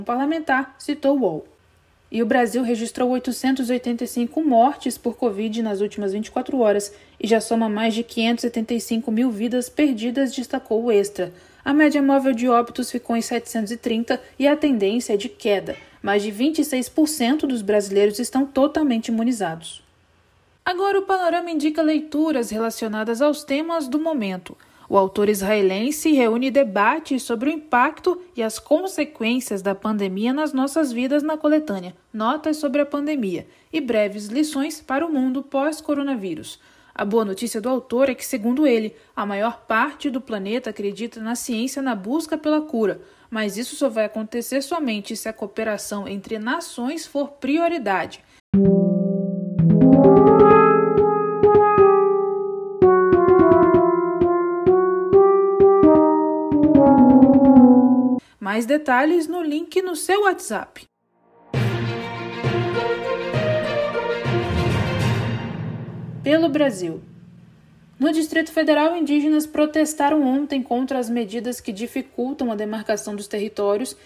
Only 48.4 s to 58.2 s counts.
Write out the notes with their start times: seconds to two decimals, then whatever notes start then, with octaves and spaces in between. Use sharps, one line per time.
48.54 G3
48.65 F3
49.59 E3
49.70 G#3
49.81 C4
49.93 C#4
50.04 G4
50.17 G#4
50.27 A4
50.40 G#4
50.50 A4
50.98 G#4
51.43 G#4
51.55 G#4
51.78 G4
52.82 F#4
53.13 F4
53.28 F#4
53.39 E4
53.52 F4
53.63 E4
53.74 F4
54.21 F4
54.67 F#4
55.13 G4
55.60 G4
55.83 D#4
55.95 D#4
56.52 D4
56.63 D#4
56.75 C#4
56.86 C4
56.98 B3
57.10 C4
57.22 C#4
57.34 C#4
57.45 C4
57.56 B3